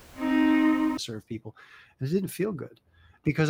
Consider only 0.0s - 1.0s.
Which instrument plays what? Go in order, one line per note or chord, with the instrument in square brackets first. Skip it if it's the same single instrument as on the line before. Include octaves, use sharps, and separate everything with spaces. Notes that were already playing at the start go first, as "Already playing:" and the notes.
[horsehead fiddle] C4 D#4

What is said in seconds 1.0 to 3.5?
serve people. And it didn't feel good because